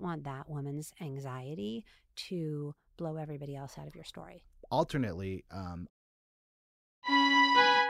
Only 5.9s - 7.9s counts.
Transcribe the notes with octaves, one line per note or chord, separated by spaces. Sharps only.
C#4 B5
B4 G#5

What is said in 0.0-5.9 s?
want that woman's anxiety to blow everybody else out of your story. alternately, um,